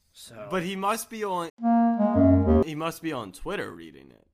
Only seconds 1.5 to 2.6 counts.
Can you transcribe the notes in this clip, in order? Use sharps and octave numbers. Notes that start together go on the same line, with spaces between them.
A#3
G#3
F#2
D#2